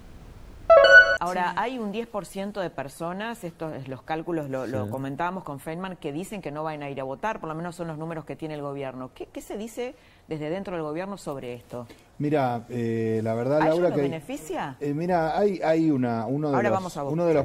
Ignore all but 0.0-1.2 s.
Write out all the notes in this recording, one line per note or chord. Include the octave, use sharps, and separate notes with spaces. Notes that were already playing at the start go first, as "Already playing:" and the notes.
E5
C#5
F#6